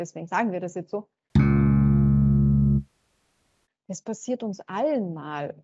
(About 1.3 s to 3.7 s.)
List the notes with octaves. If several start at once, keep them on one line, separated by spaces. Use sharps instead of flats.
C#2 A#2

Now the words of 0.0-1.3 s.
deswegen sagen wir das jetzt so.